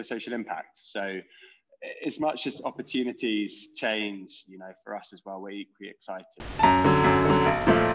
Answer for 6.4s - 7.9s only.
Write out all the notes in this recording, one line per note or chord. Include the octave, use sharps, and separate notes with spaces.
A5
F#2 A#5
D3 F#3
F#2
D3 F#3
B1
A#2 F3 A3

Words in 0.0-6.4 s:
social impact. So, as much as opportunities change, you know, for us as well, we're equally excited